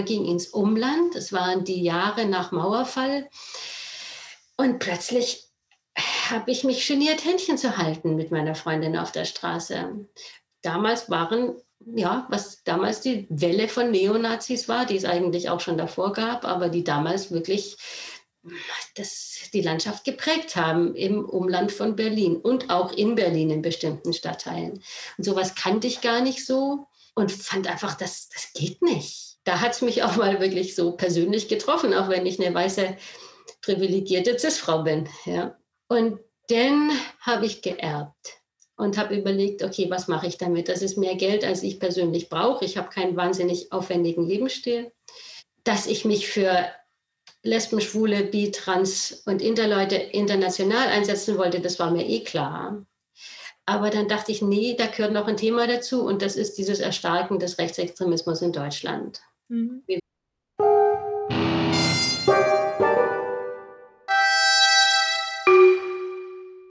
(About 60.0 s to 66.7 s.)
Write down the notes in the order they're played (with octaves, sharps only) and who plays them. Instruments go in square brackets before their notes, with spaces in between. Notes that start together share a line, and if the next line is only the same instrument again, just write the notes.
[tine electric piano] G#4 F5 [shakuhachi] G5
[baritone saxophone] E2 [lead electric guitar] G2 C3
[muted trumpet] F5
[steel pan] G4 C#5 D#5 F5 G5
G4 A#4 D5 A5
B4
[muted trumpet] E5 [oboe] G5
[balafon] F#4